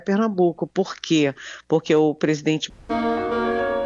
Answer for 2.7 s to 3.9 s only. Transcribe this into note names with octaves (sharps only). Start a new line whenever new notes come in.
A#3 D#4
F#4
A#3 A#4
C#5
C#5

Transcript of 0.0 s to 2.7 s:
Pernambuco. Por quê? Porque o presidente